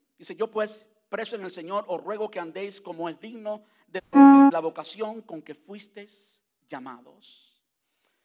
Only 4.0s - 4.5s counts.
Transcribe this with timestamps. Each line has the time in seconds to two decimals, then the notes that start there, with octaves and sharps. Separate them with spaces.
4.14 C#4